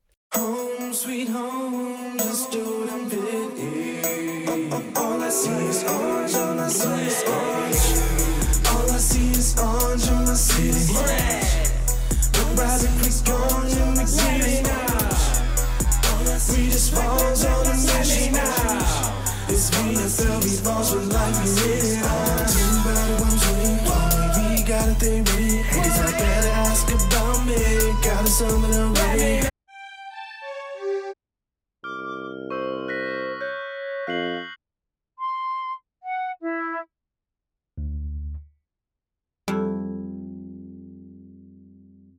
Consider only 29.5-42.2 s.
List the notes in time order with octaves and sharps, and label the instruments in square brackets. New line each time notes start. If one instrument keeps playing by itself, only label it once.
[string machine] G5
A5
C#5
G4
[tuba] C2 [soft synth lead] D6 [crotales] F6
[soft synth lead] C5 [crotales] C#6 E6
[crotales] F#6 A#6 B6
[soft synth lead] C#5 [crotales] F#6 G6
[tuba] F2 [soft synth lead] F5 [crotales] F#6 C7 F#7
[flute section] C6
F#5
E4
[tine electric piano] D2
[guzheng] F2 E4 [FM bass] G3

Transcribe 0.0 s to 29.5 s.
Home, sweet home, just do them bit. All I see is orange, all I see is orange. All I see is orange in my city. The rising creek's gone, you make city We just falls on the mission. It's me and we falls with life, we live it better one dream, we got a thing ready. Haters out there to ask about me, got some of the.